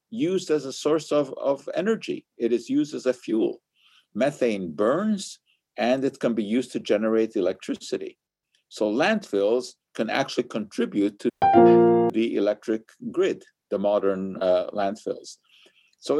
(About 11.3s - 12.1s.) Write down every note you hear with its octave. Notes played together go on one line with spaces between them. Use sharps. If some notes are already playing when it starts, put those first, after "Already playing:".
G5
A#2 F3 A#3 F5